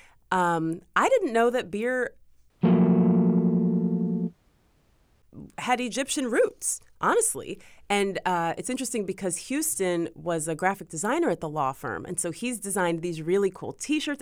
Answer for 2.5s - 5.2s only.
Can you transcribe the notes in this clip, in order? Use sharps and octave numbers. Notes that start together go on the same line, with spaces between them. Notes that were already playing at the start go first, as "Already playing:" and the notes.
F3 F#3 A3 A#3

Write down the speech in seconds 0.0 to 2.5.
Um, I didn't know that beer